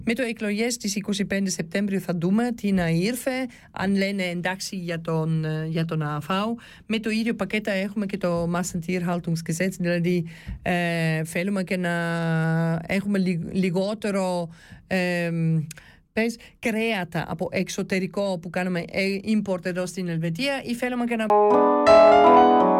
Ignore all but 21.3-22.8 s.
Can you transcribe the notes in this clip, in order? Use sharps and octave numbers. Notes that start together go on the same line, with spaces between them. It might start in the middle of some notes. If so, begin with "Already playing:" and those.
Already playing: G#3
B3 D4
G#3 E5
F5
B3 E4
F#5
F#3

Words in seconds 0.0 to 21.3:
Με το εκλογές της 25 Σεπτέμβριου θα δούμε τι να ήρθε, αν λένε εντάξει για τον, ε, για τον ΑΦΑΟ. Με το ίδιο πακέτα έχουμε και το Massentierhaltungsgesetz, δηλαδή ε, θέλουμε και να έχουμε λίγο λιγότερο ε, πες, κρέατα από εξωτερικό που κάνουμε ε, import εδώ στην Ελβετία ή θέλουμε και να